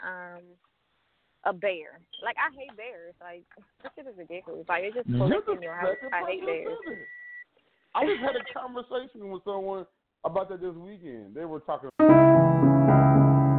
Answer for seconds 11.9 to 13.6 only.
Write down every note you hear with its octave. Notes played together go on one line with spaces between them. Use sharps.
D#4
C#2 E4
E3
C#3
C#2
C#2